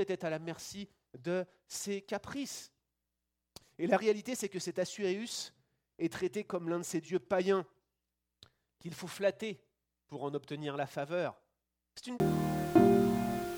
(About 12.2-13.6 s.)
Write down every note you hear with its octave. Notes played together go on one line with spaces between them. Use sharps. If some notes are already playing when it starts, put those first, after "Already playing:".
Already playing: D#2 D#3 G3 F4
C2 A#2 G3 F4